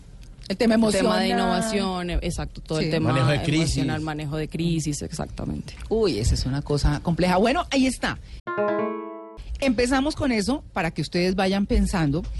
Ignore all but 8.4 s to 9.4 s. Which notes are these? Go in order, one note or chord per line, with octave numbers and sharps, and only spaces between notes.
F4
G#3
E4
A3